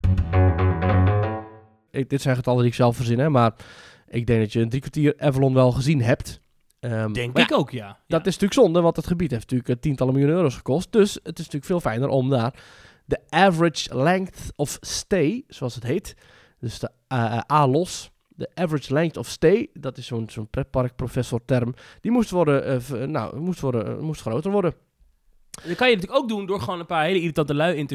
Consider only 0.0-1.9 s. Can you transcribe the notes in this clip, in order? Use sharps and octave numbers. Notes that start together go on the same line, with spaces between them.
F#2
E2
F#2
E2
F#2
E2
F#2
G#2
F#2
G#2
A2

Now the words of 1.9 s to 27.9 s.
Ik, dit zijn getallen die ik zelf verzin, hè, maar ik denk dat je een drie kwartier Avalon wel gezien hebt. Ehm, Denk ik ook, ja. dat is natuurlijk zonde, want het gebied heeft natuurlijk eh, tientallen miljoen euro's gekost. Dus het is natuurlijk veel fijner om daar de average length of stay, zoals het heet. Dus de eh, ALOS, de average length of stay, dat is zo'n zo'n pretparkprofessor term. Die moest worden, eh, nou, moest, worden, eh, moest groter worden. Dat kan je natuurlijk ook doen door gewoon een paar hele irritante lui in te